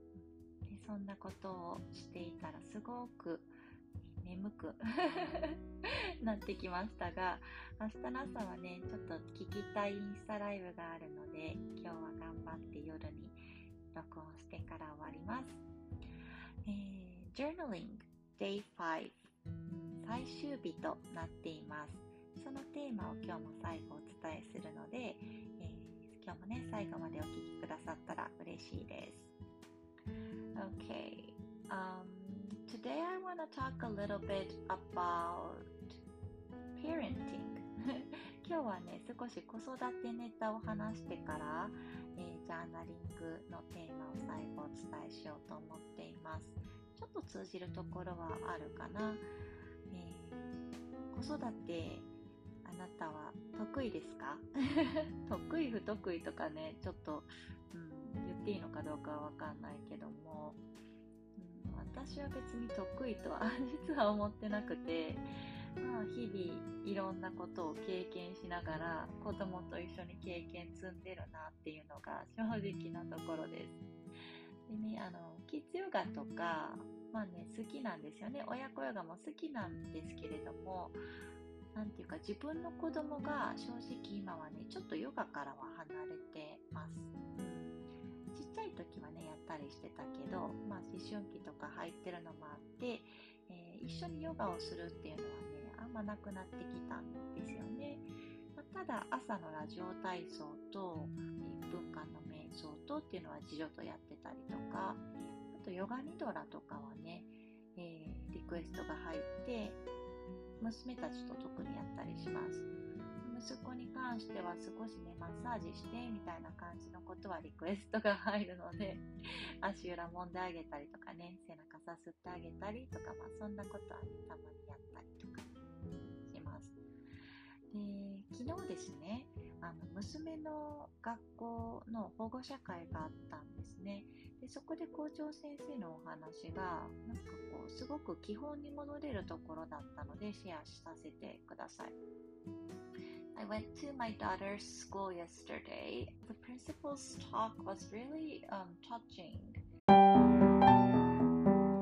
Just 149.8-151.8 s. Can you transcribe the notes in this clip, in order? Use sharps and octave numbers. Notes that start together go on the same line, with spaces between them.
G3 G5
E2
G3
G5
B2 A5
E2
E2
G3